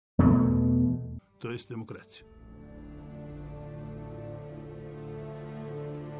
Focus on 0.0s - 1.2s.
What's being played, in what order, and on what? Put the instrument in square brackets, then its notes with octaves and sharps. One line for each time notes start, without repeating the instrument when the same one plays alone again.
[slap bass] E2 B2 A3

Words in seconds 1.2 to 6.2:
to jest demokraciju.